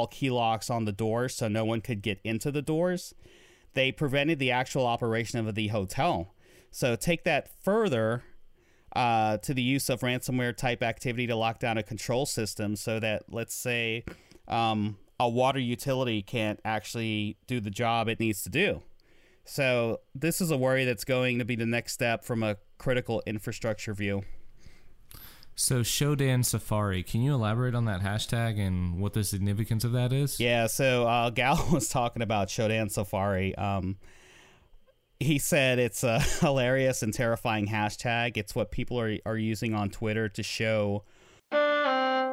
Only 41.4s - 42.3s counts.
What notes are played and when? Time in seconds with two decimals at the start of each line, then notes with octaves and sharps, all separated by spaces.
41.53 D4
41.86 C4